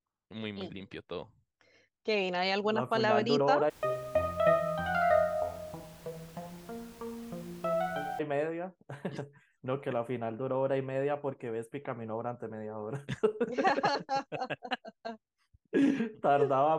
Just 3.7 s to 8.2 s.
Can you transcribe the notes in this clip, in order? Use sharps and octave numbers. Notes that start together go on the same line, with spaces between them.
C3 D#5
F2 D#5
E5
E3 D#5
F2 G5
F#5
F5
E5
F2 D#5
F2
E3
E3
F3
A#3
A#3
F3
F3 E5
F#5
D3 G5